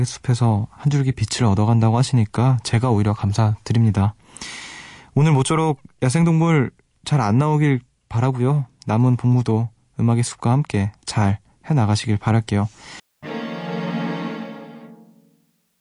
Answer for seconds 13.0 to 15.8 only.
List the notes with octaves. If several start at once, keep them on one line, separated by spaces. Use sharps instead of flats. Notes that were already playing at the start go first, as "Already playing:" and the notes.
D#3 F3 A3 A#3 C#4